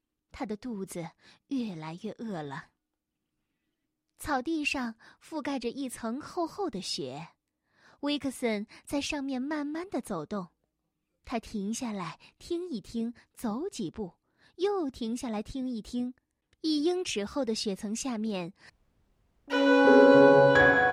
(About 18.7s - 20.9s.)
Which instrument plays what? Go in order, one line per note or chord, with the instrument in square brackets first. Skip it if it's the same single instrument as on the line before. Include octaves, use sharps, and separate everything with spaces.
[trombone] C#4 [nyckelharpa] B4
[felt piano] C4 G#4
C#3
F#5 G#6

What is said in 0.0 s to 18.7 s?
他的肚子越来越饿了。草地上覆盖着一层厚厚的雪，威克森在上面慢慢的走动。他停下来听一听，走几步。又停下来听一听，一英尺厚的雪层下面